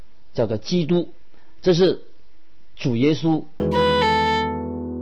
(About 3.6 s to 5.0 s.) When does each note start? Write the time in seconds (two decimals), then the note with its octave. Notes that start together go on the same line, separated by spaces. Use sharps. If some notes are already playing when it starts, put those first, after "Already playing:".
Already playing: E2 D#3 G#3 B3 F#4
3.73 B4
4.01 A4